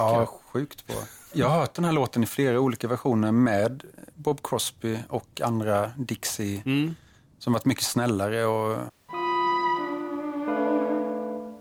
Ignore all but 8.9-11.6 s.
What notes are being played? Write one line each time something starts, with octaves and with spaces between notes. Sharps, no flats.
F4 B5 D#6
D4
A3 B4 F5